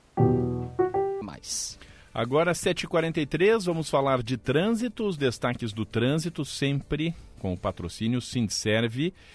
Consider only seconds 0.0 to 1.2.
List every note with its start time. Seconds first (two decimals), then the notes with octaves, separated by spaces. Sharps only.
0.17 E2 B2 F#3 G4
0.79 F#4
0.94 G4